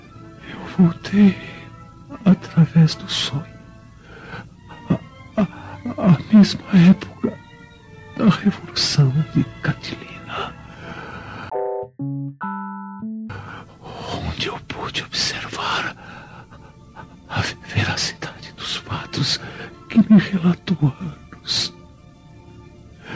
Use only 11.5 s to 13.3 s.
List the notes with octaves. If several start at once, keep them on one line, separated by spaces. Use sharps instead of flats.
G4 B4 C5 D#5 F#5 A5
C#3 C#4
G3 A5 B5 E6 F#6
A3